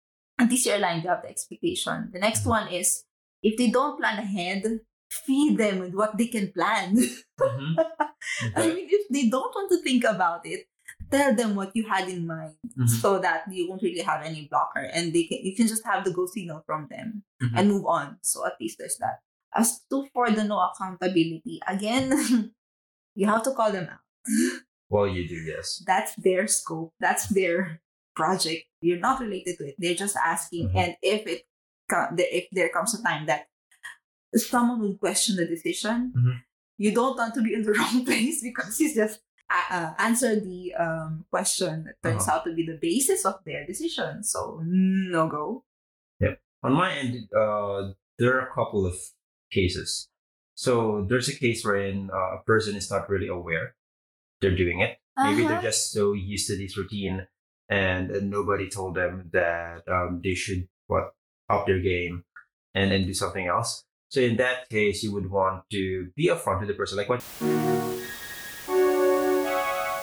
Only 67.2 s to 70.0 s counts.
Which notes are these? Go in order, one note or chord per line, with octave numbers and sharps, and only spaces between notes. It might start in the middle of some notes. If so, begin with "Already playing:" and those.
A#2 D#3 A#3 F#4
G#6 A#6
D4 F#4 C#5
C#5 E5 F#5 G#5 C#6 D#6